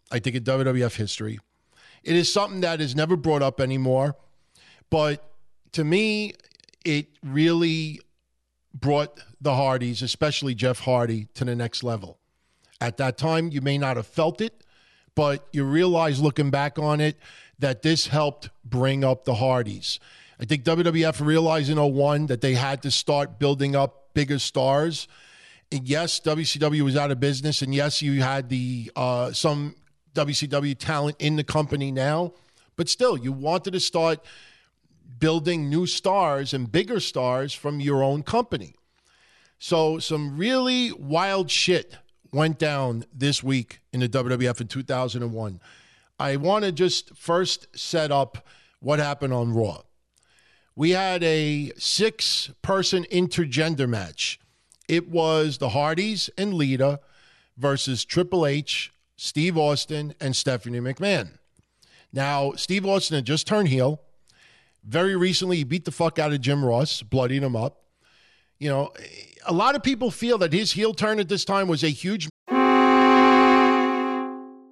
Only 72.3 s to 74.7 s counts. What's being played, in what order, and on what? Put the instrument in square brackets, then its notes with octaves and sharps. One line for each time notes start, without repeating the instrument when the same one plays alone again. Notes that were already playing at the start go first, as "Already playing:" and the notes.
[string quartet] C4 F#4 G#4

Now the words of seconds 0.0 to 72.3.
I think, in WWF history. It is something that is never brought up anymore. But to me, it really brought the Hardys, especially Jeff Hardy, to the next level. At that time, you may not have felt it, but you realize looking back on it that this helped bring up the Hardys. I think WWF realized in 01 that they had to start building up bigger stars. And yes, WCW was out of business, and yes, you had the uh, some WCW talent in the company now, but still, you wanted to start building new stars and bigger stars from your own company. So, some really wild shit went down this week in the WWF in 2001. I want to just first set up what happened on Raw. We had a six person intergender match. It was the Hardys and Lita versus Triple H, Steve Austin, and Stephanie McMahon. Now, Steve Austin had just turned heel. Very recently, he beat the fuck out of Jim Ross, bloodied him up. You know, a lot of people feel that his heel turn at this time was a huge